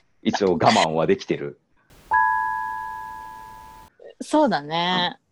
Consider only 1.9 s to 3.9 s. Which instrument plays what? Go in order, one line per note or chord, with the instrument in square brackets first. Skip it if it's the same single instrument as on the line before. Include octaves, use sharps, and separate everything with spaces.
[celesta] A5 B5 G#6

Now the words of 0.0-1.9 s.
一応我慢はできてる。